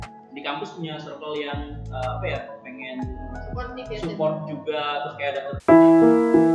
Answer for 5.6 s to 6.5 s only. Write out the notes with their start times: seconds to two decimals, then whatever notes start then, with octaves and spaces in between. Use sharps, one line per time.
5.68 E3 E4
6.02 A#3
6.34 E3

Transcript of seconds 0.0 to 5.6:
di kampus punya circle yang eh, apa ya, pengen supportif ya support juga terus kayak ada